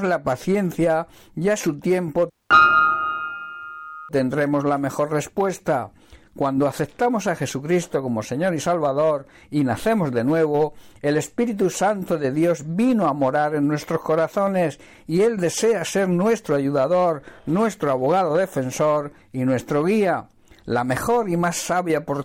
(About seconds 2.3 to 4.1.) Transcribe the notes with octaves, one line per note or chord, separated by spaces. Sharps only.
D#6 F6